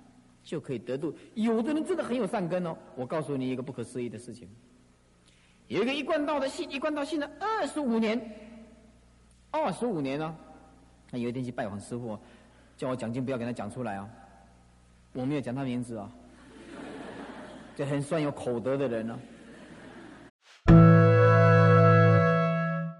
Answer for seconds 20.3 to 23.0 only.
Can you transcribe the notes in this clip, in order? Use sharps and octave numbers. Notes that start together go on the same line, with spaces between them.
A2 E3 B4 C#5 E5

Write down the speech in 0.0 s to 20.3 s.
就可以得度。有的人真的很有善根哦。我告诉你一个不可思议的事情：有一个一贯道的信，一贯道信了二十五年，二十五年呢。他有一天去拜访师傅，叫我讲经不要给他讲出来啊。我没有讲他名字啊。这很算有口德的人呢。